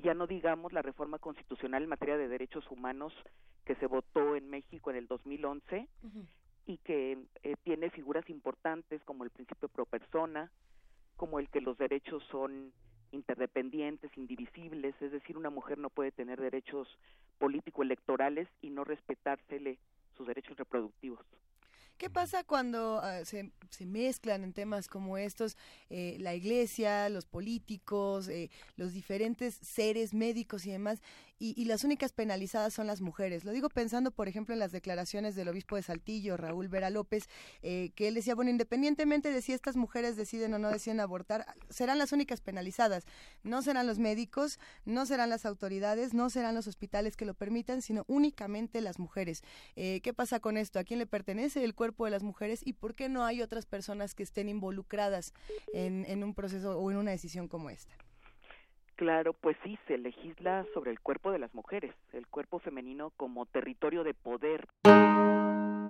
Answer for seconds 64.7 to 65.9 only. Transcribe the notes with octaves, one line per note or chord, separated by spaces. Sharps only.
G#3 D#4